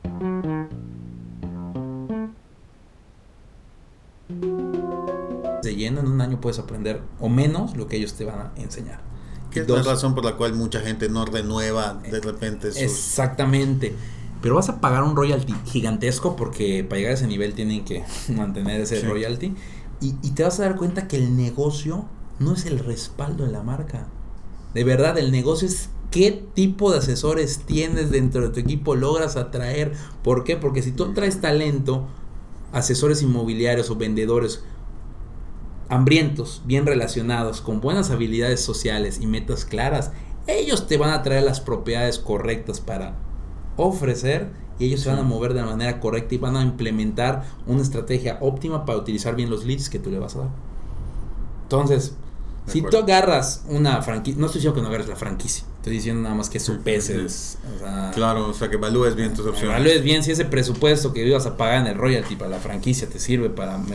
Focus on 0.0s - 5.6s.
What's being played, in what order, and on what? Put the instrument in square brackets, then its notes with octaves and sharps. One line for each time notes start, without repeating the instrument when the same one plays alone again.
[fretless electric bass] F2
F#3
D#3
A#1
F2
C3
A3
[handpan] F3
F#4
C4
F4
C5
C#5
B3
E5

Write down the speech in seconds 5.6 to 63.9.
de lleno, en un año puedes aprender o menos lo que ellos te van a enseñar. Que es Dos. la razón por la cual mucha gente no renueva de repente sus... Exactamente. Pero vas a pagar un royalty gigantesco porque para llegar a ese nivel tienen que mantener ese Sí. royalty. Y, y te vas a dar cuenta que el negocio no es el respaldo de la marca. De verdad, el negocio es qué tipo de asesores tienes dentro de tu equipo, logras atraer. ¿Por qué? Porque si tú atraes talento, asesores inmobiliarios o vendedores hambrientos, bien relacionados, con buenas habilidades sociales y metas claras, ellos te van a traer las propiedades correctas para ofrecer y ellos se van a mover de la manera correcta y van a implementar una estrategia óptima para utilizar bien los leads que tú le vas a dar. Entonces, De si acuerdo. tú agarras una franquicia, no estoy diciendo que no agarres la franquicia, estoy diciendo nada más que supeses. o sea, Claro, o sea, que evalúes bien tus opciones. Evalúes bien si ese presupuesto que ibas a pagar en el royalty para la franquicia te sirve para